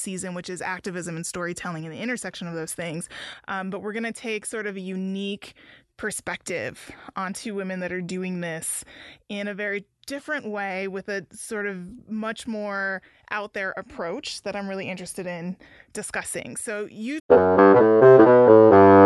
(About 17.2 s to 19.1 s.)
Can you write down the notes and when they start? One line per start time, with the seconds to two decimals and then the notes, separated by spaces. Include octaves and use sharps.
17.30 E2
17.34 F#2
17.56 G2
17.74 B2
17.79 A2
18.02 C3
18.17 A2
18.25 B2
18.47 A2
18.70 G2